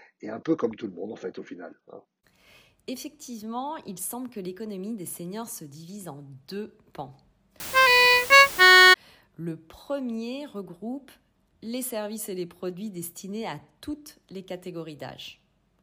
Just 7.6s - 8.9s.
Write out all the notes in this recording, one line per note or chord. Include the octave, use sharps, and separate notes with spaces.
C5
B4
C#5
F#4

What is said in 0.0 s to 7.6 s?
et un peu comme tout le monde en fait au final. Effectivement, il semble que l'économie des seniors se divise en deux pans.